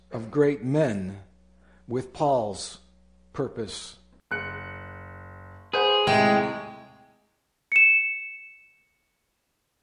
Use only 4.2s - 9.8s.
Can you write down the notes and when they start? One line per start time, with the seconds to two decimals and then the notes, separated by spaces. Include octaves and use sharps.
4.31 F#1 F#6 C#7
5.73 G#4 B4 C5 F#5
6.07 D#2 A2 C3 G#3 G5
7.72 C#7 E7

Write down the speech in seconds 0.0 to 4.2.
of great men with Paul's purpose